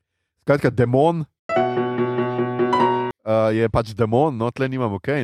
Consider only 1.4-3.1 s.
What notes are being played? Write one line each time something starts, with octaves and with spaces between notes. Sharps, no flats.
E5
B2 F#5
B2
B2
B2
B2
B2
B5
B2 A#5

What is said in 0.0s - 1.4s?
Skratka, demon